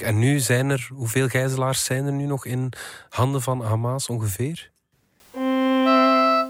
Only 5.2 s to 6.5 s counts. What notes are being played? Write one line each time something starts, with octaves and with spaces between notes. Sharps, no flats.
C4
E5